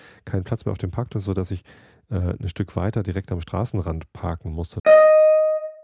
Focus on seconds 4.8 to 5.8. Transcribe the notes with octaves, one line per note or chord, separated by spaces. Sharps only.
D#5